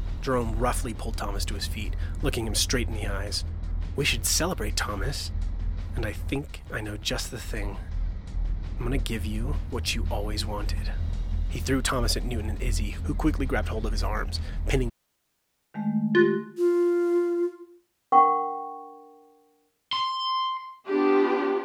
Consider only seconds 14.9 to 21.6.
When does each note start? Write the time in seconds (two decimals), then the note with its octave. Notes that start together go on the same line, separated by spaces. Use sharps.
15.74 D#3 G#3 A3
16.15 F4 G4 F#6 A#6
16.58 F4
18.12 D4 A#4 F#5 G5 C#6
19.93 C6
20.85 B3 D4 F4 G4